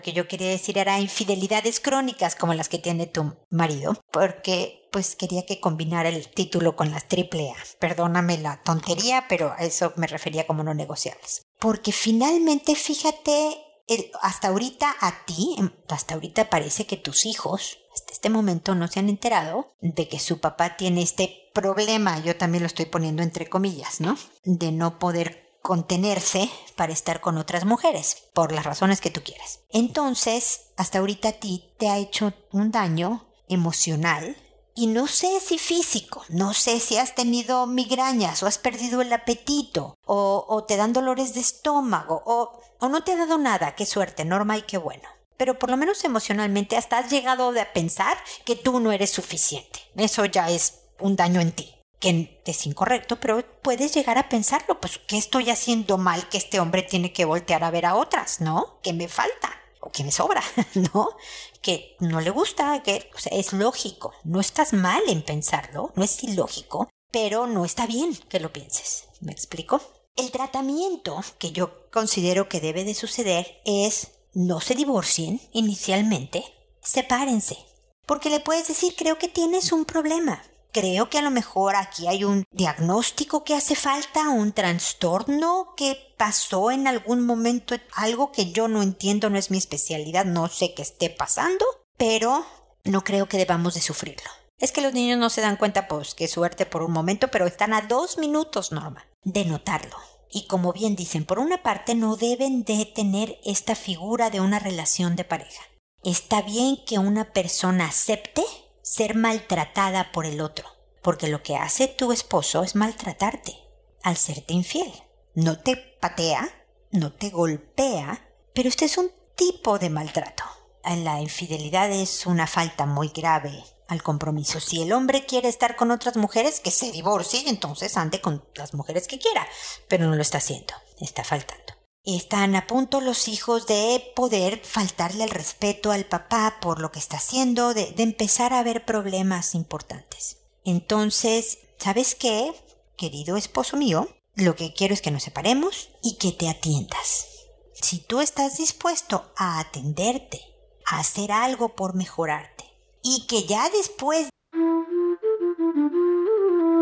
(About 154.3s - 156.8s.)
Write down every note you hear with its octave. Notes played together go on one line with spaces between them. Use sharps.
E4
F4
A4
F4
E4
D4
F4
A4
G4
F4
E4